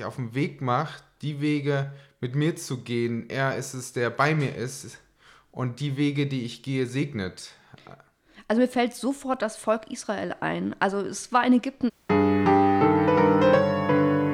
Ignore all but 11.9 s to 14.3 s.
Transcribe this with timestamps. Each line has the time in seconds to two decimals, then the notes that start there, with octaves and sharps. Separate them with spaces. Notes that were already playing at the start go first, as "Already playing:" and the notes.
12.09 G2 G#4
12.46 G2 G4
12.81 D#3 A4
13.08 B4
13.17 G2 A#4
13.41 C5
13.53 D3 C#5
13.89 D3 B4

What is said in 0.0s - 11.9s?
auf den Weg macht, die Wege mit mir zu gehen. Er ist es, der bei mir ist und die Wege, die ich gehe, segnet. Also mir fällt sofort das Volk Israel ein. Also es war in Ägypten